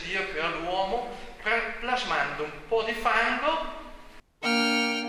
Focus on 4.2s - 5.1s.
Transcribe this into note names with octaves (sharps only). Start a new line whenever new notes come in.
A#3 D4 G5 F6 C#7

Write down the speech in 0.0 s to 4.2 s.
Dio creò l'uomo plasmando un po' di fango